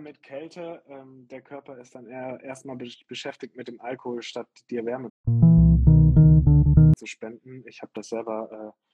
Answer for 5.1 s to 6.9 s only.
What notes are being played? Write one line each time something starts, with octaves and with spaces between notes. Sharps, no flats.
A#2
E3
C2
B2 D#3
C#2 D#3
C#2 D3
D3
B2 D#3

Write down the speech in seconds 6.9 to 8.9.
zu spenden. Ich habe das selber